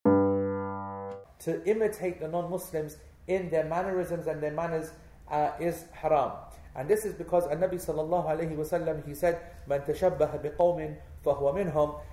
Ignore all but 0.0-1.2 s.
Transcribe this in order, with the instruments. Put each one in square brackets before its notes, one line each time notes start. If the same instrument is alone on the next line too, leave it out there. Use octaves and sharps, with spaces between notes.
[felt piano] G2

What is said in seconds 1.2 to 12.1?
To imitate the non-Muslims in their mannerisms and their manners uh, is haram. And this is because Nabi sallallahu alayhi wasallam he said, "Man tashabbaha biqawmin fahuwa minhum."